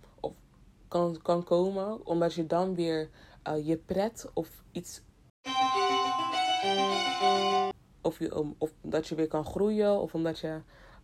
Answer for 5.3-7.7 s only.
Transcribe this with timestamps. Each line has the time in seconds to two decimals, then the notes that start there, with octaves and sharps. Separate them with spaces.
5.46 C4 G5
5.61 C4
5.75 G4 F#5
5.89 C4
6.05 C4
6.19 E4
6.33 E4 F#5
6.48 E4
6.63 G3 G5
6.78 C4
6.91 F4 F#5
7.06 C4
7.20 G3 F#5
7.35 F4
7.50 G3